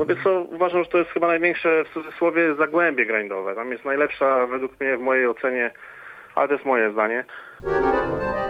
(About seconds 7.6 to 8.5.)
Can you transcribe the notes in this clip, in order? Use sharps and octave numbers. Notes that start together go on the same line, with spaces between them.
D#3 A3 F#4 G4 A#4 C#5
C4 C#4 F#4 G4 A4 A#4
E4 G#4 B4 C5 D5
F#2 B2 D3
B2 G3 C5 A5
G4 D5 D#5